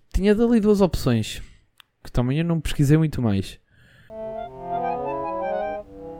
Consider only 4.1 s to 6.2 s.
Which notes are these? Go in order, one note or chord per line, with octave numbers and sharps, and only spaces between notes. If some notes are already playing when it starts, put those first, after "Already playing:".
Already playing: A3
C3
C3 F5
F3
B3 F5
G5
C#3 G#5
E4 A5
F#3 G#5
G#3 G5
F#5
G2 G5
G2
E3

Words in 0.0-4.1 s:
Tinha dali duas opções. Que também eu não pesquisei muito mais.